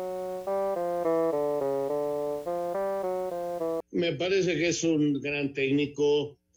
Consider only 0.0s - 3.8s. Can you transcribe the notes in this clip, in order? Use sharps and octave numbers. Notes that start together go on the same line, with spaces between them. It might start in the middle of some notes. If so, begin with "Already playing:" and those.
Already playing: F#3
G3
F3
E3
D3
C#3
D3
F3
G3
F#3
F3
E3